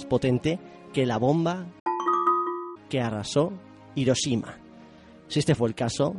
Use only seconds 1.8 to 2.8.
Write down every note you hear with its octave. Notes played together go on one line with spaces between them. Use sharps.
F4 A5
C#6
F4 D#6
D6
F4 D#6
F4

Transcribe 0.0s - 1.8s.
potente que la bomba